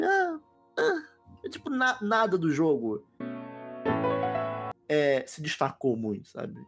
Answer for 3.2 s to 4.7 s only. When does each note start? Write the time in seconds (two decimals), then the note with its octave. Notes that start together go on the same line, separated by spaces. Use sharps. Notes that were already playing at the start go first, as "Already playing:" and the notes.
Already playing: B2 A3 C#4
3.85 A2 E3 C#4 A4
4.04 B4
4.10 C#5
4.23 F#5
4.35 E5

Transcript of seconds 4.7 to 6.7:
é, se destacou muito, sabe?